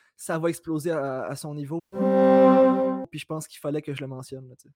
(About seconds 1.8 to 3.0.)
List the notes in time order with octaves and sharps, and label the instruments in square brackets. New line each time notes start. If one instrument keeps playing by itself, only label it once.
[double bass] G3 C4